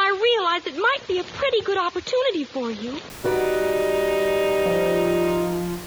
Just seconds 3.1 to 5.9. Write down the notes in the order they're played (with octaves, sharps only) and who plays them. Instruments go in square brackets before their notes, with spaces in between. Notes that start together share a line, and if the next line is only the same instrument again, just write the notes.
[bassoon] G3 [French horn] D#4 [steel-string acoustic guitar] F#4 B4 D5
[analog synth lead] F3